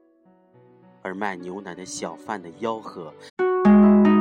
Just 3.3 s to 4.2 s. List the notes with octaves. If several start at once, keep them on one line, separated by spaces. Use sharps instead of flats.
F#4
G#3
E4
D#4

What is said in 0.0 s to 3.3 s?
而卖牛奶的小贩的吆喝